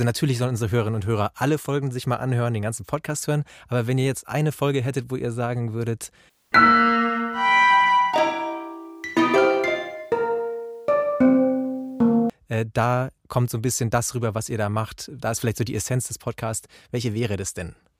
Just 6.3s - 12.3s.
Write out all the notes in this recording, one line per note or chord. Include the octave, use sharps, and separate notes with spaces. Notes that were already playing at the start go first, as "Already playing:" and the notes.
A#3 E6 F#6 B6
G5 B5
E4 G4 D#5 F#5 A#5
B6
B3 D#4 E4 G4
G4 C5 E5 G5 F6
F4 D#5 C7
A#4
D5
C4
A#3